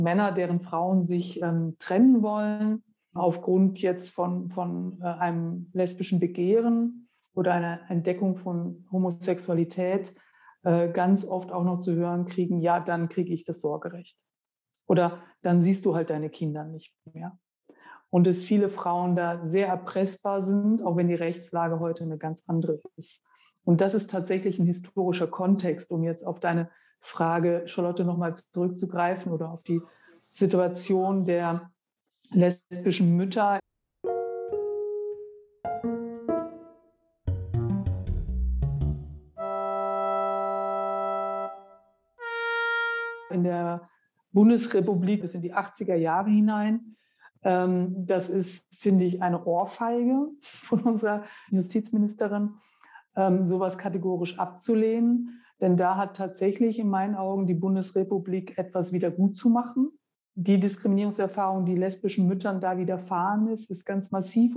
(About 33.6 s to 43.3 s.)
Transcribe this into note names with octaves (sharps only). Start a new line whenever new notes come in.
F#4 A#4 F5
G#4
F5
A#3
E4
F#2
A#2
G3
F#2
D#1
B1
C#3
D2
G3 E5
A#4